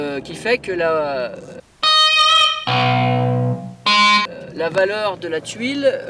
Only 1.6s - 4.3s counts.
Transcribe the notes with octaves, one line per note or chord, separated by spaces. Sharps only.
D#5
B1
G#3